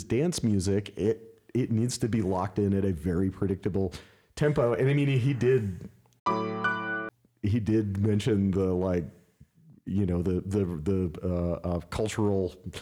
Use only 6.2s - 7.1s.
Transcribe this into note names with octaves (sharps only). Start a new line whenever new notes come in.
A2 F#3 A3 B5 D6
D6 F#6